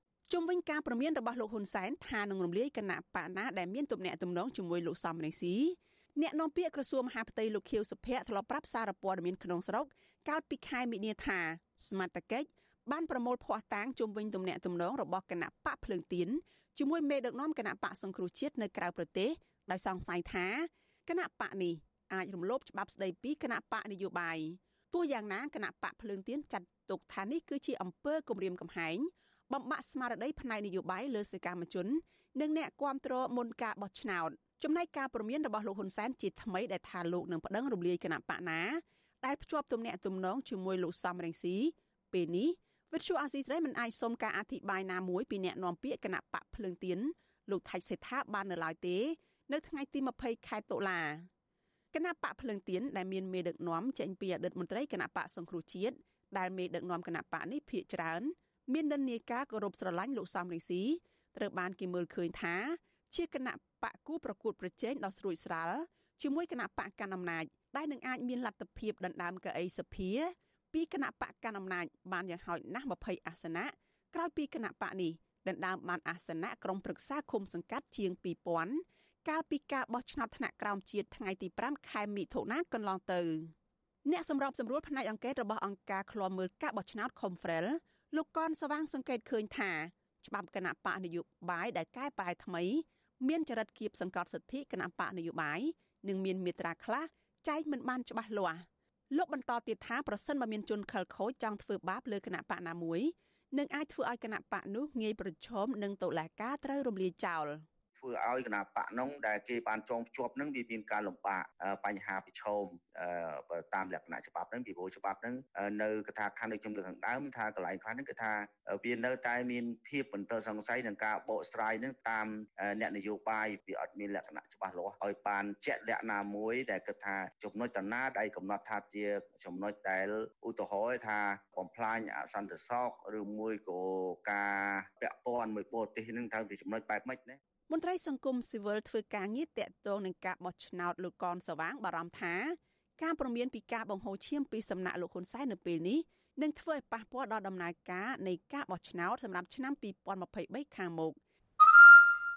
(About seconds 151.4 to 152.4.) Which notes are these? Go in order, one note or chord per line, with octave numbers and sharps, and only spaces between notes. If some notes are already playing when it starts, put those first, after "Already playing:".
D#6
E6
F6